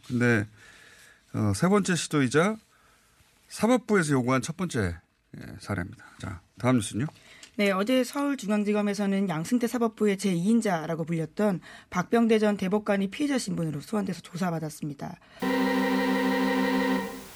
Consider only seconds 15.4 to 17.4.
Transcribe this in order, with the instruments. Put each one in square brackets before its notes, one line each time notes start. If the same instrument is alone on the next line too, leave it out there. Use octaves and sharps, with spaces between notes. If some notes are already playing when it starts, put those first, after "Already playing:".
[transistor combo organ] G3 C4 A#4 B4